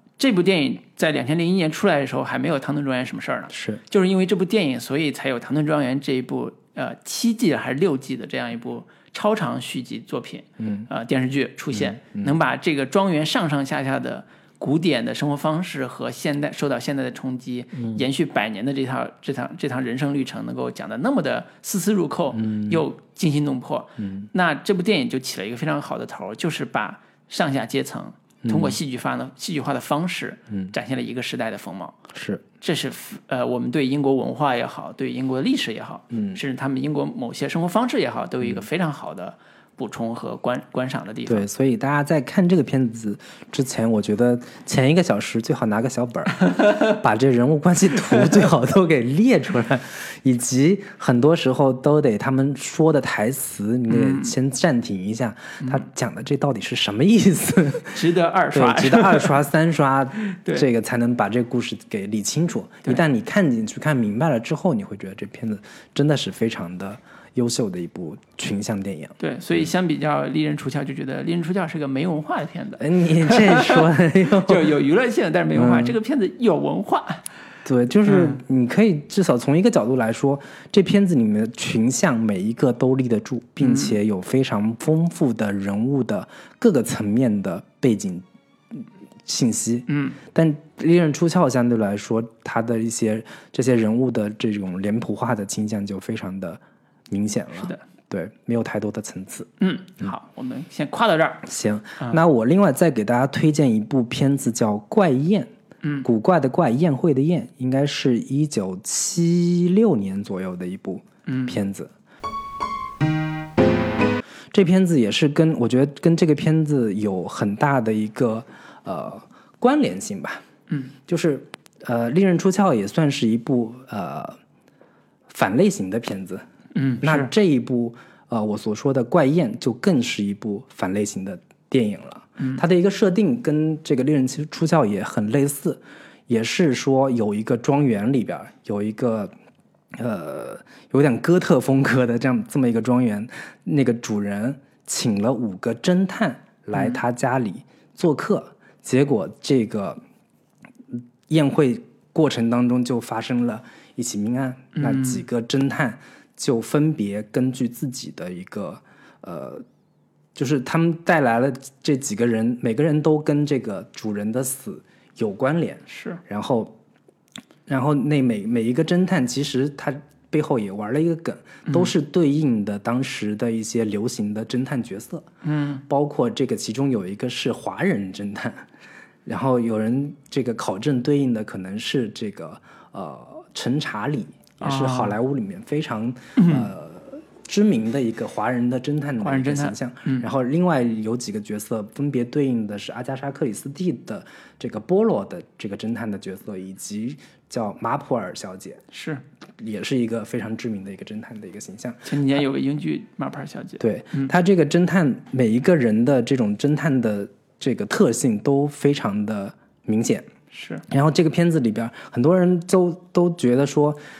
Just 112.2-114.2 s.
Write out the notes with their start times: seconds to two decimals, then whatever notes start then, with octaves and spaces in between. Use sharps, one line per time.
112.24 C#6
112.60 C6 C#6
113.01 D#3
113.57 E2 A2 F3 G#3 B3 C4
113.99 G#2 G#3 B3 B4 D#7